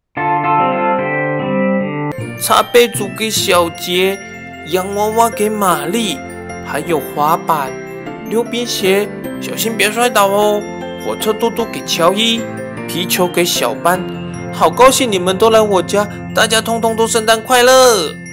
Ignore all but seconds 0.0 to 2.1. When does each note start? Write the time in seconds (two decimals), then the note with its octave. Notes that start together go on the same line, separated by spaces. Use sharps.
0.17 D3 F4 A4
0.44 F4 A4
0.58 G3 C4
0.72 F4 A4
0.98 D3 G4 C5
1.39 G3 C4
1.80 D3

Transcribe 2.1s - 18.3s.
茶杯组给小杰，洋娃娃给玛丽，还有滑板。溜冰鞋，小心别摔倒哦！火车嘟嘟给乔伊，皮球给小班。好高兴你们都来我家，大家通通都圣诞快乐！